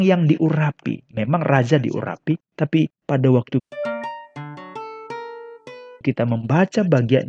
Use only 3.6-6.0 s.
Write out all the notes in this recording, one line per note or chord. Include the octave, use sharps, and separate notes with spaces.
D5
A#3
A#5
D3
F#3
A4
A#4
B4